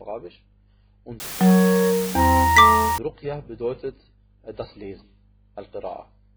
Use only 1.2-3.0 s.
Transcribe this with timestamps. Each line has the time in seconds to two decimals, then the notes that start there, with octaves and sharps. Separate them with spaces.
1.41 F#3 A#4 C#5
2.15 E2 C4 A#5
2.57 A3 D6 B6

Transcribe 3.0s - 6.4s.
Ruqyah bedeutet äh, das Lesen. Al-Qira'a.